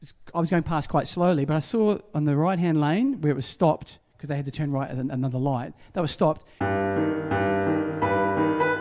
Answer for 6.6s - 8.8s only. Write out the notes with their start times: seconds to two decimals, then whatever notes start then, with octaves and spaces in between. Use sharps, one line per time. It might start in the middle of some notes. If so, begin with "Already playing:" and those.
6.61 G2
6.96 D#3
7.31 G2
7.67 D#3
8.02 G2 B4
8.37 D#3
8.60 B4